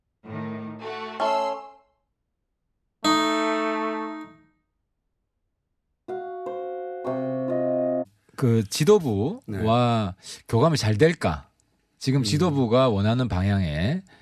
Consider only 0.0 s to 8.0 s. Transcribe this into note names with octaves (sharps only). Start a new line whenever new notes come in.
A2 D#3
A3 F#4
A3 C#4 C6 E6
A3 D#4
F#4 F5
C5
C3 G5 C#6
F4 D#5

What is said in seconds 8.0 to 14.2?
예. 그 지도부와 네. 교감이 잘 될까? 지금 음. 지도부가 원하는 방향에